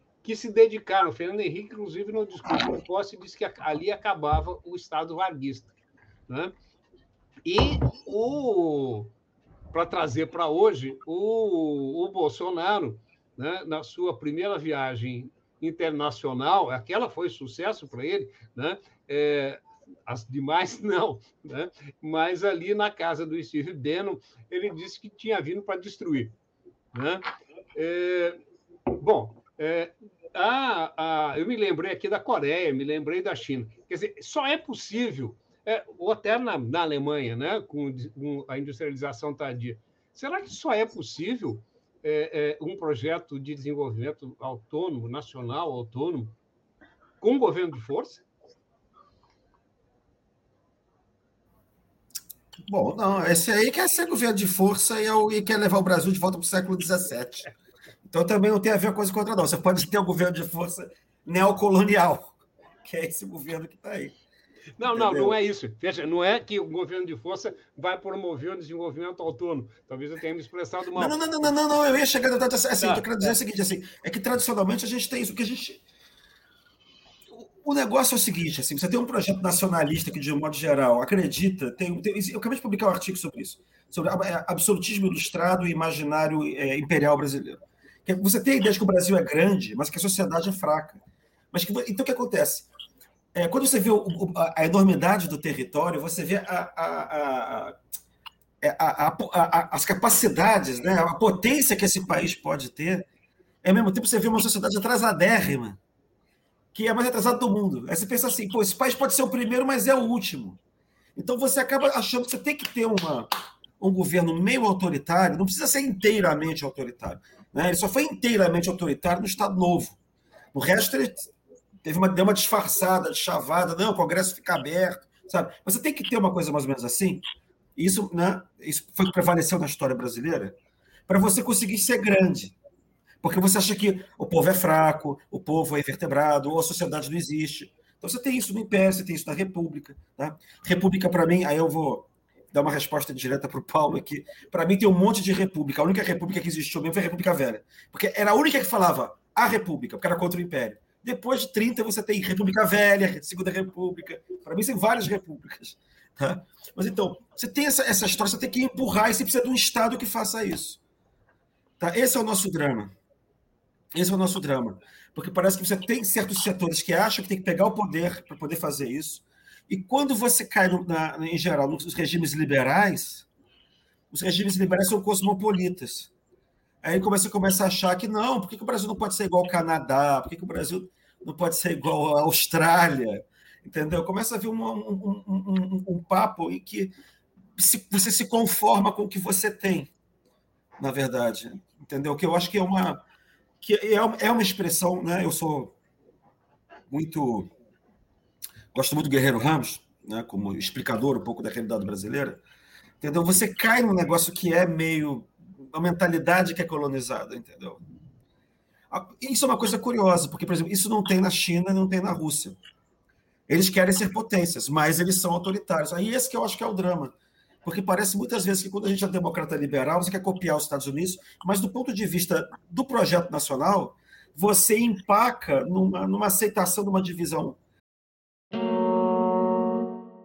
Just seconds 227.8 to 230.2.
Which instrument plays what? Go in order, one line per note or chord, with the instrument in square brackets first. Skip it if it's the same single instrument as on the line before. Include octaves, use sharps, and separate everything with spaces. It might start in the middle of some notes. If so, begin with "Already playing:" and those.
[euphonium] F#3 [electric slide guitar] A3 A#3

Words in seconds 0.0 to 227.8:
que se dedicaram. Fernando Henrique, inclusive, no discurso de posse, disse que ali acabava o Estado varguista. Né? E o para trazer para hoje o, o Bolsonaro, né, na sua primeira viagem internacional, aquela foi sucesso para ele, né? É, as demais não, né? mas ali na casa do Steve Bannon, ele disse que tinha vindo para destruir. Né? É, bom, é, a, a, eu me lembrei aqui da Coreia, me lembrei da China. Quer dizer, só é possível é, ou até na, na Alemanha, né, com, com, a industrialização tardia. Será que só é possível é, é, um projeto de desenvolvimento autônomo, nacional, autônomo, com governo de força? Bom, não, esse aí quer ser governo de força e, é e quer levar o Brasil de volta para o século XVII. Então também não tem a ver coisa com outra, não. Você pode ter um governo de força neocolonial, que é esse governo que está aí. Não, não, não é isso. Veja, não é que o governo de força vai promover o desenvolvimento autônomo. Talvez eu tenha me expressado mal. Não, não, não, não, não, não eu ia chegar assim, tá, eu quero dizer tá. o seguinte, assim, é que tradicionalmente a gente tem isso, que a gente o negócio é o seguinte, assim, você tem um projeto nacionalista que, de um modo geral, acredita, tem, tem eu acabei de publicar um artigo sobre isso, sobre é, absolutismo ilustrado e imaginário é, imperial brasileiro. Que você tem a ideia de que o Brasil é grande, mas que a sociedade é fraca. Mas que, então o que acontece? É, quando você vê o, a, enormidade do território, você vê a, é, a, as capacidades, né, a potência que esse país pode ter. É ao mesmo tempo você vê uma sociedade atrasadérrima, que é mais atrasada do mundo. Aí você pensa assim, pô, esse país pode ser o primeiro, mas é o último. Então você acaba achando que você tem que ter uma, um governo meio autoritário, não precisa ser inteiramente autoritário. Né? Ele só foi inteiramente autoritário no Estado Novo. O resto ele teve uma, deu uma disfarçada, chavada, não, o Congresso fica aberto, sabe? Você tem que ter uma coisa mais ou menos assim. Isso, né, isso foi o que prevaleceu na história brasileira, para você conseguir ser grande. Porque você acha que o povo é fraco, o povo é invertebrado, ou a sociedade não existe. Então você tem isso no Império, você tem isso na República. Tá? República, para mim, aí eu vou dar uma resposta direta para o Paulo aqui. Para mim, tem um monte de república. A única república que existiu mesmo foi a República Velha. Porque era a única que falava a república, porque era contra o Império. Depois de 30, você tem República Velha, Segunda República. Para mim, tem várias repúblicas. Tá? Mas então, você tem essa, essa história, você tem que empurrar e você precisa de um Estado que faça isso. Tá? Esse é o nosso drama. Esse é o nosso drama. Porque parece que você tem certos setores que acham que tem que pegar o poder para poder fazer isso. E quando você cai, no, na, em geral, nos regimes liberais, os regimes liberais são cosmopolitas. Aí você começa a achar que não, por que, que o Brasil não pode ser igual ao Canadá? Por que, que o Brasil não pode ser igual à Austrália? entendeu? Começa a vir um, um, um, um papo em que se, você se conforma com o que você tem, na verdade, entendeu? Que eu acho que é uma que é, é uma expressão, né? Eu sou muito gosto muito do Guerreiro Ramos, né? Como explicador um pouco da realidade brasileira, entendeu? Você cai num negócio que é meio uma mentalidade que é colonizada, entendeu? Isso é uma coisa curiosa, porque, por exemplo, isso não tem na China, não tem na Rússia. Eles querem ser potências, mas eles são autoritários. Aí esse que eu acho que é o drama. Porque parece muitas vezes que quando a gente é democrata liberal, você quer copiar os Estados Unidos, mas do ponto de vista do projeto nacional, você empaca numa, numa aceitação de uma divisão